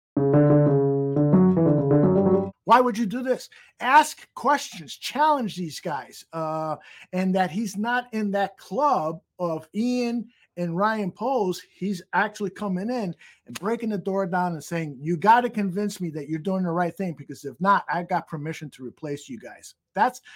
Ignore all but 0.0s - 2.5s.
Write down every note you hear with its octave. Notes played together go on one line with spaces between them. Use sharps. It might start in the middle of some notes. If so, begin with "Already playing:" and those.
C#3
D3
D3
C#3
D3
F#2 F#3
E3
D3
C#3
D3
F#2 F#3
G2 G3
F#3
G3